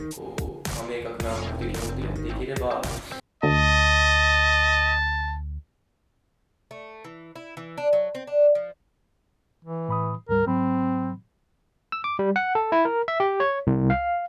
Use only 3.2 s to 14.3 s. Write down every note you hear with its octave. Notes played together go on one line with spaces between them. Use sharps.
D2 D#5 A5
A3
E3
E4
E3
D4
F#3
C4
D4
F3
E3
A2 B5 D#6
D2 G#2 G3 A#4
G#2 F#3 C4 B5
E6
D6
G3
F#5
A4
E4
A#4
E5
G4
C#5
C2
F5